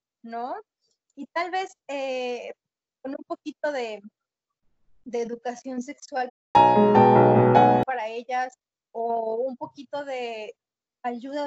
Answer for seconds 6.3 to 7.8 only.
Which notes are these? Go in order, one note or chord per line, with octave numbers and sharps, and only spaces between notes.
B1 G#5 A#5
G#3
B2 G5 A5
B1
B2
B1 F#5 G#5